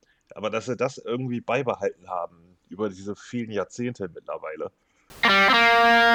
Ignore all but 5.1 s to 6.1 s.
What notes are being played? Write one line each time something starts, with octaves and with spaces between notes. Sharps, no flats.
A#3
G3
C4
A#3